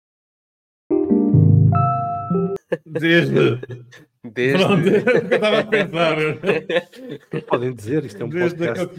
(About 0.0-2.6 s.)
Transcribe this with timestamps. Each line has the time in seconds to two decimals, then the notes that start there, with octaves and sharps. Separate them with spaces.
0.91 D#4 F4 G4
1.10 G#3 A#3 D4
1.33 G#2 C3 D#3
1.72 F5 E6
2.30 F3 G4